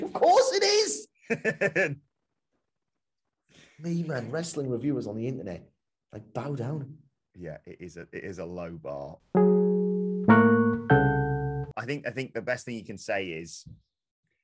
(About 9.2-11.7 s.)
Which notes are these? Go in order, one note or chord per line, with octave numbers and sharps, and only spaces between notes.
F#3 G#4
A2 A3 A#3 A#4 C#6 F#6
C2 C#3 A4 F#5 G6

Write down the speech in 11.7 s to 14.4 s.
I think I think the best thing you can say is